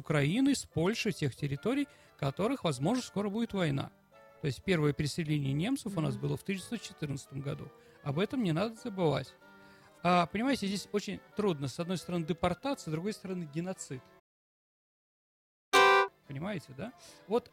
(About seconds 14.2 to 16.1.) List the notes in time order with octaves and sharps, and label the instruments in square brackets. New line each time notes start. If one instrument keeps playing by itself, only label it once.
[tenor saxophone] G4 [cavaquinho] B4 C5 F#5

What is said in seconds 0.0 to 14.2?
Украины, с Польши, тех территорий, которых, возможно, скоро будет война. То есть первое переселение немцев у нас было в 1914 году. Об этом не надо забывать. А, понимаете, здесь очень трудно. С одной стороны депортация, с другой стороны геноцид.